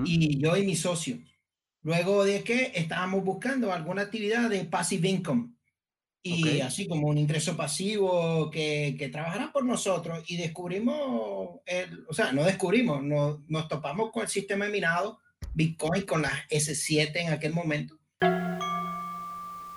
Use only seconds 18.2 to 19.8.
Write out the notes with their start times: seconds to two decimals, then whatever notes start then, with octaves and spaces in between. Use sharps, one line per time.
18.22 F3 F#4 E5 F5
18.61 D6 C#7